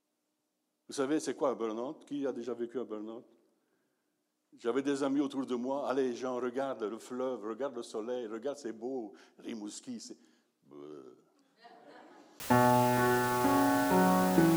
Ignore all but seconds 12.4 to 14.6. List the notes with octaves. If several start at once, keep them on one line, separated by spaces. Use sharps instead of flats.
B2
F#4
C#4
F#3
E3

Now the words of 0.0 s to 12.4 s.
Vous savez, c'est quoi un burn-out? Qui a déjà vécu un burn-out? J'avais des amis autour de moi. Allez, Jean, regarde le fleuve, regarde le soleil, regarde, c'est beau, Rimouski.